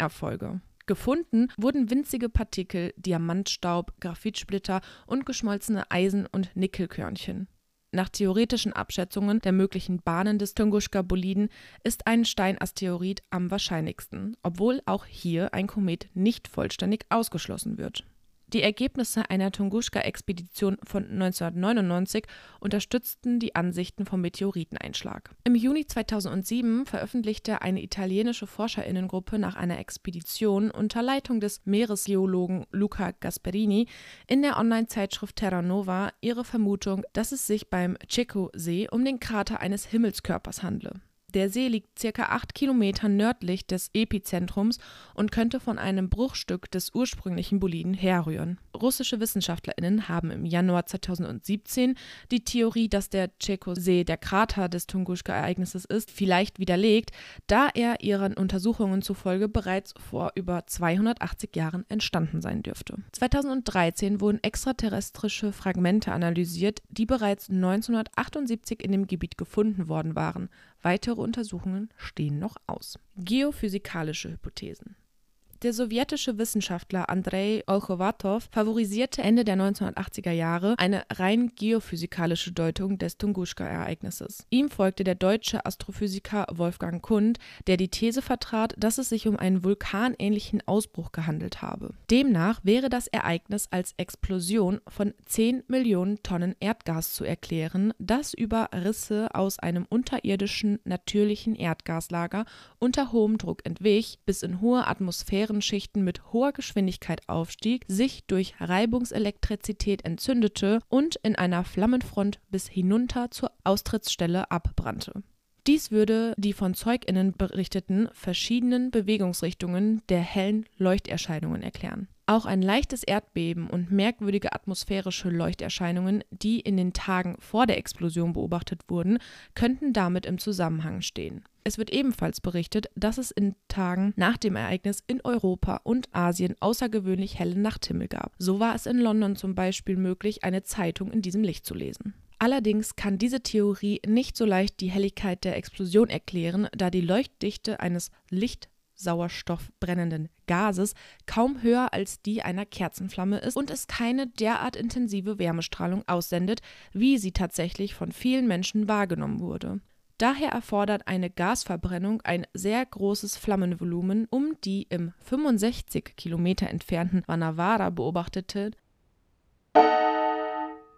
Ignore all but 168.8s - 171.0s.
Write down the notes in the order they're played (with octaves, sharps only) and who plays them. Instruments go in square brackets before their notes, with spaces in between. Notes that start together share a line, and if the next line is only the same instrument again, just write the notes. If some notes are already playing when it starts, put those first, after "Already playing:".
[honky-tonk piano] D#4 A4 F#5